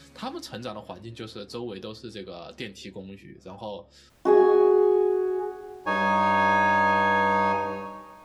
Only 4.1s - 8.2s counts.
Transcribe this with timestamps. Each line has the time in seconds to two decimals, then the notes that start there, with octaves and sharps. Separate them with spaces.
4.25 F#4 G#4 G#5
5.86 G2 D#4 C#5 G#5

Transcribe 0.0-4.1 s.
他们成长的环境就是周围都是这个电梯公寓，然后